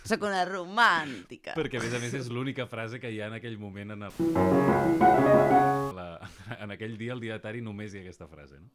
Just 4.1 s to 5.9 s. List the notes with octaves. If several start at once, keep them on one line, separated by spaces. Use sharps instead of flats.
E3
F#2
C#3
C#2
E3
C#2 F#5
E5
C#3
D#5
C#2 E5
C#3 F#5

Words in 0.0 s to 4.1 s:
Soc una romàntica. Perquè, a més a més, és l'única frase que hi ha en aquell moment, en,